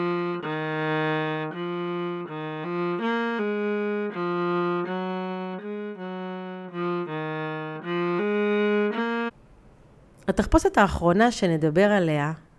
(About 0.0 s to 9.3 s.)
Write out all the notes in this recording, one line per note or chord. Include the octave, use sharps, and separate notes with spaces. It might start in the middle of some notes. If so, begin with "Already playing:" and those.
Already playing: F3
D#3
F3
D#3
F3
A#3
G#3
F3
F#3
G#3
F#3
F3
D#3
F3
G#3
A#3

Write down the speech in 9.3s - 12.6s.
התחפושת האחרונה שנדבר עליה